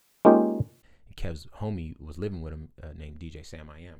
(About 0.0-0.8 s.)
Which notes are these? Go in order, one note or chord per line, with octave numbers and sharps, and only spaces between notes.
G#3 A#3 C#4 D#4 F4 G4